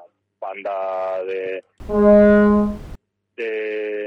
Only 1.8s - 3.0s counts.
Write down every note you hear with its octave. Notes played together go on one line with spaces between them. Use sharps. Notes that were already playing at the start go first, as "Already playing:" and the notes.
G#3